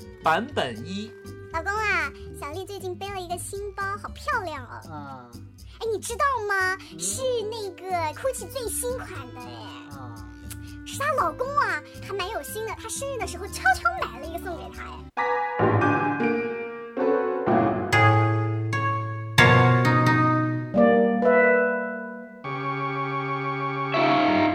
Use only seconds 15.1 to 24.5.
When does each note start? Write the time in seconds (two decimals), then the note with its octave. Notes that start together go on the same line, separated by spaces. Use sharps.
15.17 B4 G#5 A#5 D6 A#6 B6
15.59 A1 A#2 D4 F4 G4 C6
15.81 D3 G#5 D6 G6 D#7
16.20 A#3 D7
16.97 C4 C#4 F#4 A4 B4
17.46 G1 C#2 A#2 E4 F#4 G#4
17.92 A2 G#4
18.73 C#5
19.38 B2 F3 A#3 C#5
19.85 D#4
20.06 D#4
20.74 G3 A#3 D5
21.22 B4 E5
22.44 C#3 G4 C#6
23.94 D#4 F4 E5
24.28 G2 A#5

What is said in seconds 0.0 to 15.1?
版本一，老公啊，小丽最近背了一个新包，好漂亮哦！啊哎，你知道吗？是那个 GUCCI 最新款的哎，啊，是她老公啊，还蛮有心的。她生日的时候悄悄买了一个送给她